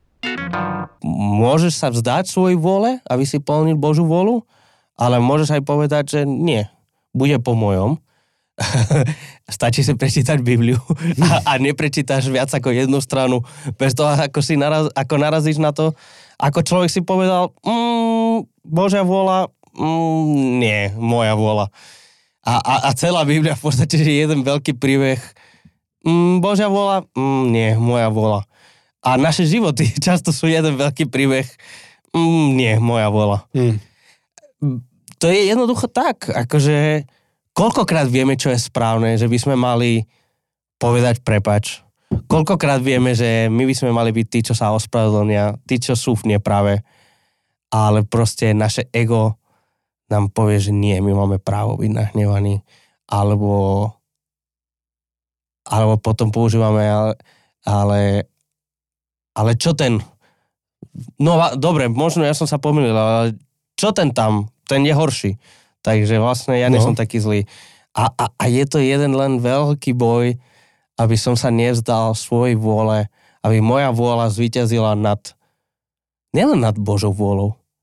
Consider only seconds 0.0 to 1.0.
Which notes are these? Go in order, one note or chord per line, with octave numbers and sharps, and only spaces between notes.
B3 F#4 A4 F5
E2 F3 C#4
G2 D3 D#3 F3 F#3 F#5